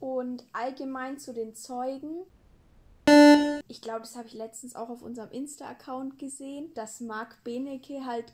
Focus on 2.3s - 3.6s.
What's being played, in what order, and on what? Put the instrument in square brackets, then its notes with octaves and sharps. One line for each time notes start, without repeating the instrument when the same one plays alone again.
[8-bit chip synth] D4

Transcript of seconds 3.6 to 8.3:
Ich glaube, das habe ich letztens auch auf unserem Insta-Account gesehen, dass Marc Benecke halt